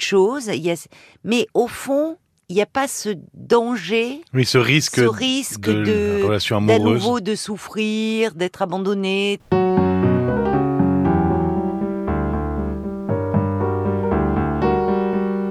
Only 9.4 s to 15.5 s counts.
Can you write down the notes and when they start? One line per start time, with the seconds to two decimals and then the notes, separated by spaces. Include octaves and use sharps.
9.52 F#3 F#4
9.77 F#2
10.03 B2
10.28 C#2 B4
10.37 A#4
10.45 G4
10.53 C#3 F#4
10.79 F#2
11.05 E2 E4 G4
11.30 F#3
11.56 G3
11.81 G3
12.07 D2
12.33 D2
12.57 G3
12.83 G3
13.09 G2 A#4 C#5
13.34 G2
13.60 G3 F#4 A#4
13.85 G3
14.03 A#4
14.11 D2 E4 G4
14.36 D2
14.62 G3 F#4 A#4
14.88 G3
15.13 G3